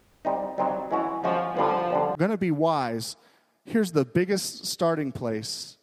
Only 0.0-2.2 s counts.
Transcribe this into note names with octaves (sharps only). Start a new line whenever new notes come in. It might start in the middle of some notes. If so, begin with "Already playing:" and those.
G3 C4 D#4
F#3 G3 C4 D#4
E3 G#3 C#4 F#4
F3 G#3 C#4 F#4
D3 F3 G3 B3
D3 G3 B3